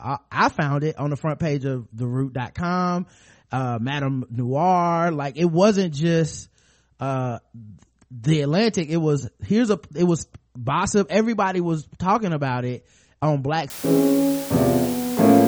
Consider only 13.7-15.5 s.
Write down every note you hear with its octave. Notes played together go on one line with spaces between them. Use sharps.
E3 G#3 C4 C#4
E2 C3 F3 B3
A2 F3 A#3 C#4 E4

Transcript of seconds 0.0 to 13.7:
i, I found it on the front page of the root.com uh MadameNoire. Like it wasn't just uh the atlantic it was here's a it was gossip everybody was talking about it on black